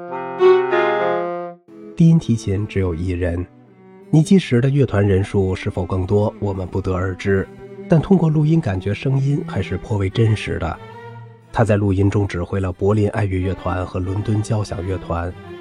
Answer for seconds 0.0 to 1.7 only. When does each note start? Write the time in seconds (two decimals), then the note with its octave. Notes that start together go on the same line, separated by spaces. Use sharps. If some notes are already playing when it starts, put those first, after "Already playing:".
Already playing: F3
0.11 C3
0.40 C3 F#4
0.70 G#3 F4
1.00 F3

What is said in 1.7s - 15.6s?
低音提琴只有一人。尼基什的乐团人数是否更多，我们不得而知。但通过录音感觉，声音还是颇为真实的。他在录音中指挥了柏林爱乐乐团和伦敦交响乐团，